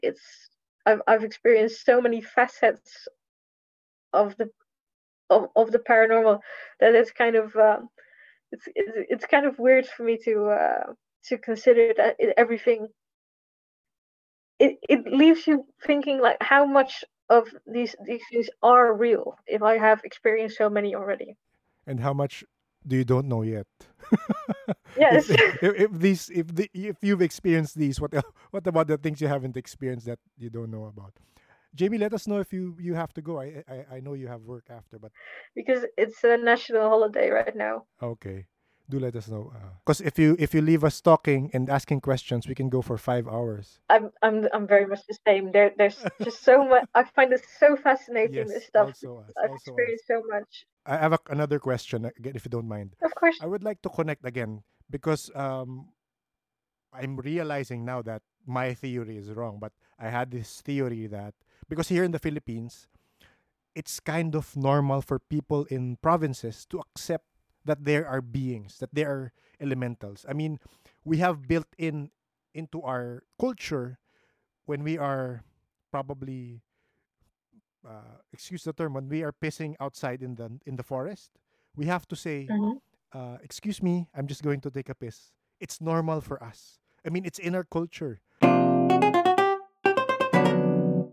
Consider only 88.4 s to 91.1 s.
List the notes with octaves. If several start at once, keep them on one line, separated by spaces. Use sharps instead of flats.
C3 F3 A#3 D4 F4
F#4
G#4
F4
F#4
G4
G4
C5
C5
C5
F2 D3 F#3 B3 D4 B4
A#4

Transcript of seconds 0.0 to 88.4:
it's I've I've experienced so many facets of the of, of the paranormal that it's kind of um, it's, it's it's kind of weird for me to uh, to consider that everything. It it leaves you thinking like how much of these these things are real if I have experienced so many already. and how much do you don't know yet Yes. if, if, if these if the if you've experienced these what what about the things you haven't experienced that you don't know about jamie let us know if you you have to go i i, I know you have work after but because it's a national holiday right now. okay do let us know because if you if you leave us talking and asking questions we can go for five hours I'm I'm I'm very much the same. There there's just so much. I find it so fascinating. yes this stuff. also us I've also us. experienced so much. i have a, another question again if you don't mind Of course. I would like to connect again because um, I'm realizing now that my theory is wrong. But I had this theory that because here in the Philippines, it's kind of normal for people in provinces to accept that there are beings, that there are elementals. I mean, we have built in into our culture when we are probably uh, excuse the term when we are pissing outside in the in the forest we have to say Mhm. uh, excuse me i'm just going to take a piss it's normal for us i mean it's in our culture